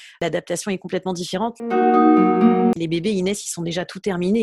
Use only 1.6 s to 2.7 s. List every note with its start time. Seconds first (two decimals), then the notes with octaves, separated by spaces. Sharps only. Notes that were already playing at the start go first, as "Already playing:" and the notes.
Already playing: A#3
1.70 D#4 F#4
1.94 D#4
2.17 F#3
2.41 A#3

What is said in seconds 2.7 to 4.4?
Les bébés, ils naissent, ils sont déjà tout terminés.